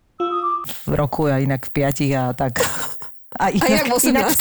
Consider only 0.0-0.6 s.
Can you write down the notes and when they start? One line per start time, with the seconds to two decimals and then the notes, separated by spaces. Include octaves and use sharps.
0.20 F4 E6
0.31 D#6
0.42 D6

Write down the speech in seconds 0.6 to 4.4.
v roku a inak v piatich a tak. A inak, jak v inak v 18.